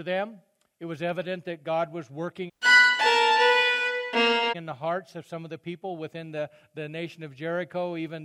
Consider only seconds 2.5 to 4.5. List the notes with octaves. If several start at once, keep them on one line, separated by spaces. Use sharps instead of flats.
B5 F#6
A#4 A5
B4
A#3